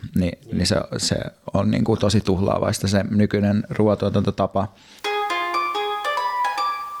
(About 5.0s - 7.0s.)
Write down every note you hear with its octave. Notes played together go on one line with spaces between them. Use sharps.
G#4
F4
D6
G#4
D5
B5
G#5
D6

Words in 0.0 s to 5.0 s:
niin, niin se, se on niin kuin tosi tuhlaavaista se nykyinen ruoatuotantotapa.